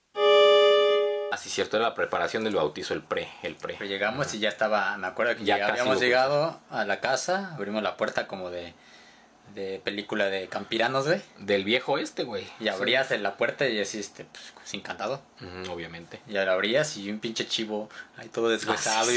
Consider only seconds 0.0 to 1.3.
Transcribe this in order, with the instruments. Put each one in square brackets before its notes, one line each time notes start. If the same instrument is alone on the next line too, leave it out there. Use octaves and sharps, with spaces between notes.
[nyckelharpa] G#4 D5